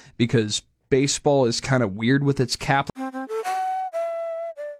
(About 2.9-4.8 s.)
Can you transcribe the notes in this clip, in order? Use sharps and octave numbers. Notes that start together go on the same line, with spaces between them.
C4
C4
A4
F#5
E5
D5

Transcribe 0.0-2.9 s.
because baseball is kind of weird with its cap.